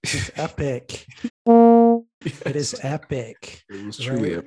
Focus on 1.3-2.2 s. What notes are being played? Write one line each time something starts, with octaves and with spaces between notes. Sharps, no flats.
A#3